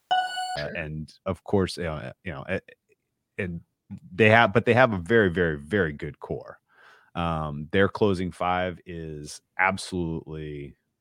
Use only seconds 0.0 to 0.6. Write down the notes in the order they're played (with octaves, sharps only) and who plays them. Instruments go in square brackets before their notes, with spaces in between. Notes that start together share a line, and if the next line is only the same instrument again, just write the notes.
[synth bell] F#5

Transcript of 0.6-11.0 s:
sure. and of course you know, you know and they have but they have a very very very good core. Um, their closing five is absolutely